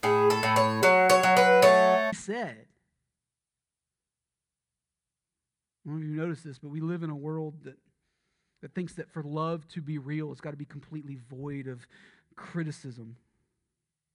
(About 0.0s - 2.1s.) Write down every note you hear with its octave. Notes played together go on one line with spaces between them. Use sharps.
A2 G#4
A4
A2
C#5
F#3 C#5
C#5
F#3
B4
A3 C#5